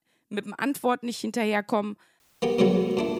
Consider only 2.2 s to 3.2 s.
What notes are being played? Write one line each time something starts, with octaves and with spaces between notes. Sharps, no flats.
A#3 B3 G4
B2 D3 F#3 G#3 A#3 B3
A#2 D4 E4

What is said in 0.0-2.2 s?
mit dem Antwort nicht hinterherkommen,